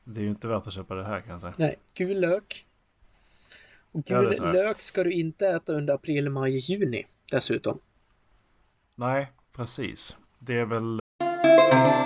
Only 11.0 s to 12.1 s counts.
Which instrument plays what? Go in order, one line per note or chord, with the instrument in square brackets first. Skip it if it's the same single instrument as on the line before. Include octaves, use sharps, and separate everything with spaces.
[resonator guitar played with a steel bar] F4
E4
C5
C3
D4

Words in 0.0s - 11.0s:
Det är ju inte värt att köpa det här kan jag säga. Nej, gul lök. Och Ja, gul här. lök ska du inte äta under april, maj, juni dessutom. Nej, precis. Det är väl...